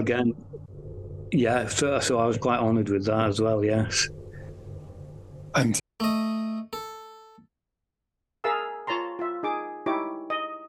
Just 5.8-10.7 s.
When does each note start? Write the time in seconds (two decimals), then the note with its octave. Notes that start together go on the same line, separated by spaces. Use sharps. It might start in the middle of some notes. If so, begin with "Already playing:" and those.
6.00 A3 D#5
6.73 A4
8.44 G#4 A#4 E5 F5 A5 E6
8.87 F4 C#5 A5 A#5 C6
9.19 F4 E5
9.43 D#4 G#4 D6
9.86 D#4 E4 G4 C#5 D6
10.30 D#5